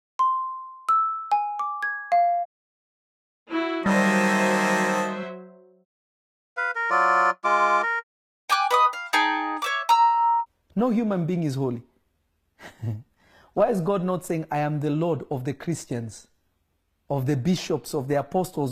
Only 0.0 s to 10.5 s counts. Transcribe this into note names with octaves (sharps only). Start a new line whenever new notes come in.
C6
E6
G#5
D6
G#6
F5
E4 F#4
D#3 F#3 G3 A#3 C5 D#5 E5 A5
B4 F5
A#4
F#3 F4 D5
G#3 F4 D6
A#4
G5 G#5 D6 F#6
B4 D#5 D#6
F5
D#4 G#4 G5 A5
C#5 E5 D6
A#5 E6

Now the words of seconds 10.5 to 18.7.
No human being is holy. why is God not saying, I am the Lord of the Christians, of the bishops, of the apostles?